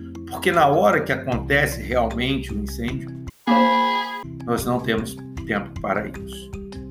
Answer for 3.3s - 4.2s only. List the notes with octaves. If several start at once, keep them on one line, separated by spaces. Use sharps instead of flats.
A#3 G#4 C5 B5